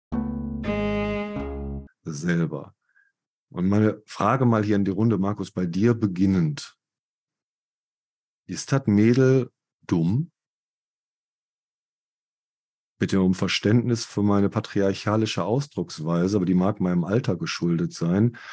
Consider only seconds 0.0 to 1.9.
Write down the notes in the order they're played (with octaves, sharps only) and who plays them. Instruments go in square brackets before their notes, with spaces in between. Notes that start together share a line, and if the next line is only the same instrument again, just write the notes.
[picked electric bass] C#2 A3 B3
[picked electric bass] G#1 [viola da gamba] G#3
[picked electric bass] C#2 C#3